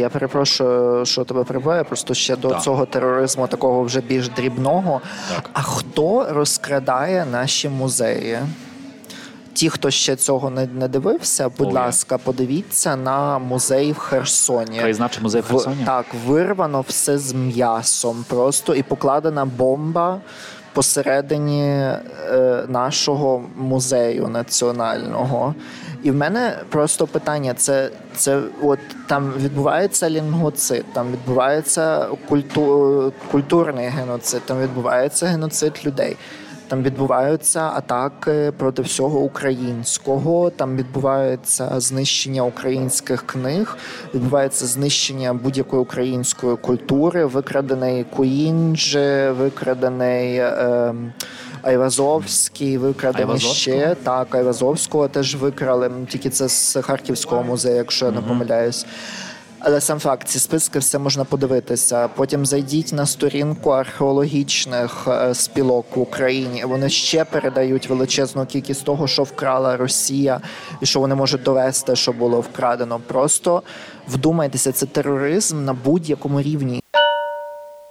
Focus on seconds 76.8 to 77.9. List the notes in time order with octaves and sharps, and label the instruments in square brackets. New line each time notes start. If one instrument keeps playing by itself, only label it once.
[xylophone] D5 A#5 F#6 F#7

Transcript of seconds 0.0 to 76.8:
я перепрошую, що тебе прибуває. Просто ще до так. цього тероризму, такого вже більш дрібного. Так. А хто розкрадає наші музеї? Ті, хто ще цього не не дивився, будь Ой. ласка, подивіться на музей в Херсоні. Краєзнавчий музей в Херсоні? В, так, вирвано все з м'ясом, просто і покладена бомба посередині е, нашого музею національного. І в мене просто питання: це це от там відбувається лінгоцид, там відбувається культу, культурний геноцид, там відбувається геноцид людей. Там відбуваються атаки проти всього українського. Там відбувається знищення українських книг, відбувається знищення будь-якої української культури, викрадений Куінджі, викрадений. Е, Айвазовський викрадений ще так. Айвазовського теж викрали. Тільки це з Харківського музею, якщо я не помиляюсь. Але сам факт, ці списки все можна подивитися. Потім зайдіть на сторінку археологічних е, спілок в Україні. Вони ще передають величезну кількість того, що вкрала Росія, і що вони можуть довести, що було вкрадено. Просто вдумайтеся, це тероризм на будь-якому рівні,